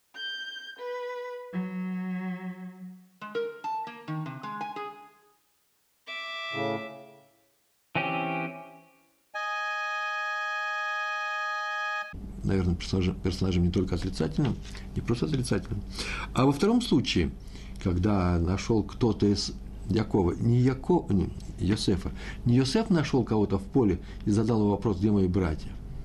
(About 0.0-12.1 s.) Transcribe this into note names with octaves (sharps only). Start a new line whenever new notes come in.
G6
B4
F#3
G#3
A#4
A5
A#3
D#3
C3
G#3
G#5
G#4
E5 D6
A2 C#3
E3 C4 C#4 G4
D#5 G#5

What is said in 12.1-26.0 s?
наверное, персонажем, персонажем не только отрицательным, не просто отрицательным. А во втором случае, когда нашел кто-то из Якова, не, Яко, не Йосефа, не Йосеф нашел кого-то в поле и задал ему вопрос, где мои братья,